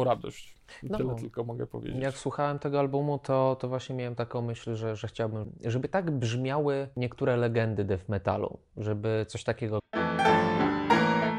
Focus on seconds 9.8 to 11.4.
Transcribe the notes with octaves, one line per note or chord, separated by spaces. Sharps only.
F2 E3 A3
G5
A1 G2 F3 A3 A4 A5
D2 D3 G3
A1 A2 E3 A#3 A#4 A#5
A3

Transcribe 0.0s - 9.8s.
radość. No, Tyle tylko mogę powiedzieć. Jak słuchałem tego albumu, to, to właśnie miałem taką myśl, że, że chciałbym, żeby tak brzmiały niektóre legendy death metalu, żeby coś takiego